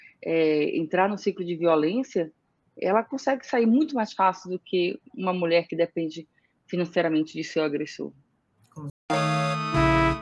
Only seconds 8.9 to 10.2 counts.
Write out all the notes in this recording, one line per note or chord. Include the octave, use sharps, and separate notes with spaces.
D#3 A3 C#5 F5 D#6
A#1 C#3 E4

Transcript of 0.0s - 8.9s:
é, entrar no ciclo de violência, ela consegue sair muito mais fácil do que uma mulher que depende financeiramente de seu agressor. Com